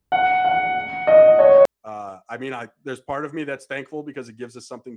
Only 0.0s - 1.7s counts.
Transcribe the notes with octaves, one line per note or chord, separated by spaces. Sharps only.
F#5
F#5
D#5
C#5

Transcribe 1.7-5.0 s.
Uh, I mean, I there's part of me that's thankful because it gives us something